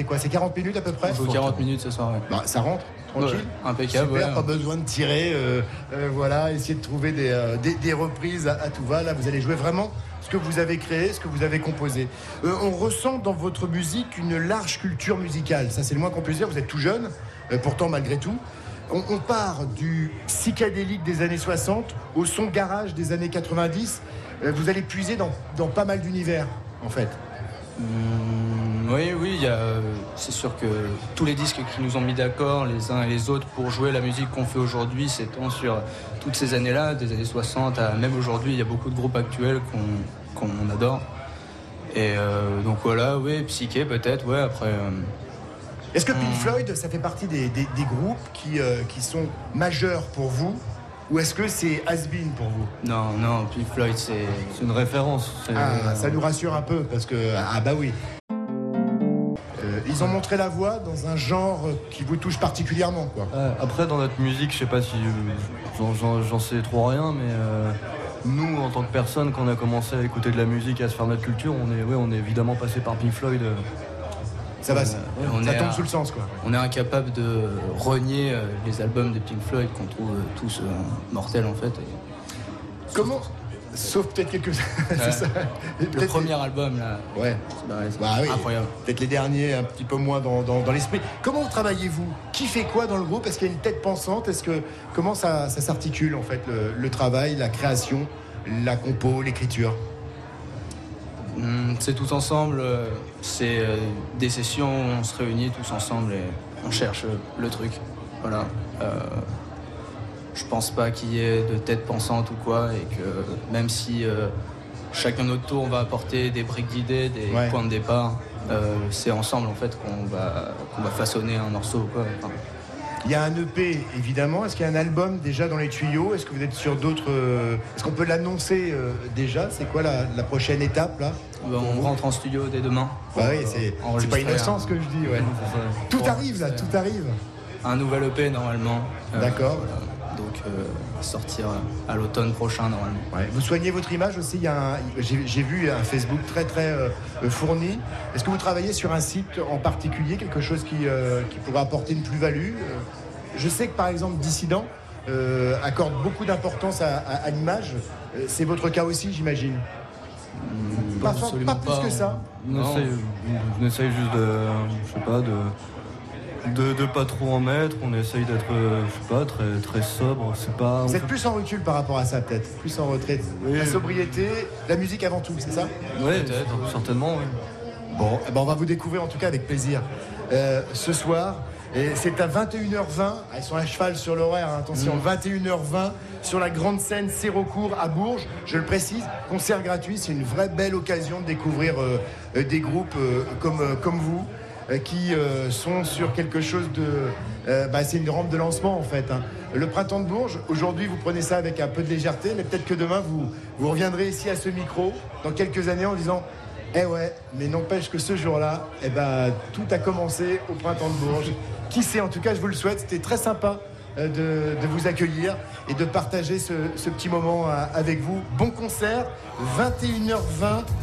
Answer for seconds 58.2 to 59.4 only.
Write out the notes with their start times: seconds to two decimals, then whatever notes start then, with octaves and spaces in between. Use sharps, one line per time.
58.29 A3 C4
58.47 C3 A3
58.74 G3 A#3
58.87 A3
59.00 D3 G3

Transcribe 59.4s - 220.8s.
Euh, ils ont montré la voie dans un genre qui vous touche particulièrement quoi. Ouais, après, dans notre musique, je sais pas si j'en- sais trop rien, mais euh, nous, en tant que personne, quand on a commencé à écouter de la musique et à se faire notre culture, on est, ouais, on est évidemment passé par Pink Floyd. euh. Ça va, Ouais, on ça tombe à- sous le sens quoi. On est incapable de renier euh, les albums de Pink Floyd qu'on trouve euh, tous euh, mortels en fait. et- Comment Sauf peut-être quelques. c'est ça. Le premier album là. Ouais. c'est Bah oui. incroyable. Peut-être les derniers un petit peu moins dans, dans- dans l'esprit. Comment travaillez-vous? Qui fait quoi dans le groupe? Est-ce qu'il y a une tête pensante? Est-ce que comment ça, ça s'articule en fait le, le travail, la création, la compo, l'écriture? C'est tout ensemble, euh, c'est euh, des sessions où on se réunit tous ensemble et on cherche le truc. Voilà. Euh, je pense pas qu'il y ait de tête pensante ou quoi et que même si euh, chacun notre tour on va apporter des briques d'idées, des Ouais. points de départ, euh, c'est ensemble en fait qu'on va, qu'on va façonner un morceau ou quoi. Enfin, Il y a un EP évidemment. Est-ce qu'il y a un album déjà dans les tuyaux? Est-ce que vous êtes sur d'autres Est-ce qu'on peut l'annoncer déjà? C'est quoi la, la prochaine étape là? Ben, on rentre en studio dès demain. Bah oui, euh, c'est c'est pas innocent un- ce que je dis. Ouais. Tout arrive là, tout arrive. un nouvel EP normalement. Euh, D'accord. voilà. Donc euh, sortir à l'automne prochain normalement. Ouais. Vous soignez votre image aussi. J'ai vu un Facebook très très euh, euh, fourni. Est-ce que vous travaillez sur un site en particulier, quelque chose qui, euh, qui pourrait apporter une plus-value Euh, Je sais que par exemple Dissident euh, accorde beaucoup d'importance à, à- à l'image. Euh, C'est votre cas aussi, j'imagine? Pas, plus pas. que ça. On Non. essaye, on essaye juste de, je sais pas, de, de, de pas trop en mettre. On essaye d'être, euh, je sais pas, très, très sobre. C'est pas. Vous êtes fait- plus en recul par rapport à ça peut-être, plus en retraite. Oui. La sobriété, la musique avant tout, c'est ça? Peut-être. certainement. oui. Bon, eh ben, on va vous découvrir en tout cas avec plaisir euh, ce soir. Et c'est à 21h20. Ah, Ils sont à cheval sur l'horaire, hein, attention. 21h20 sur la grande scène Sérocourt à Bourges. Je le précise, concert gratuit. C'est une vraie belle occasion de découvrir euh, euh, des groupes euh, comme, euh, comme vous qui euh, sont sur quelque chose de. euh, bah, c'est une rampe de lancement en fait. hein. Le printemps de Bourges, aujourd'hui vous prenez ça avec un peu de légèreté, mais peut-être que demain vous, vous reviendrez ici à ce micro dans quelques années en disant eh ouais, mais n'empêche que ce jour-là, eh ben, tout a commencé au printemps de Bourges. Qui sait, en tout cas, je vous le souhaite. C'était très sympa euh, de, de vous accueillir et de partager ce, ce petit moment euh, avec vous. Bon concert, 21h20